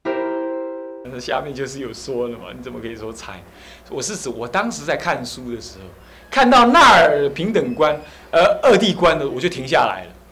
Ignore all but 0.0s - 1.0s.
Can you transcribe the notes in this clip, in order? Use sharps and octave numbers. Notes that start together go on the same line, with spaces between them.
E4 G4 A#4 C5